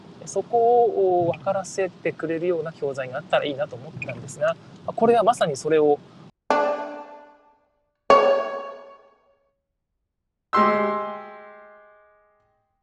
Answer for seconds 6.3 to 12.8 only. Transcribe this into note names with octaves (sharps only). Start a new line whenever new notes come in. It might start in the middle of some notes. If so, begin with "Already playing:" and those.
D4
C#5
G#3 G4 C6 E6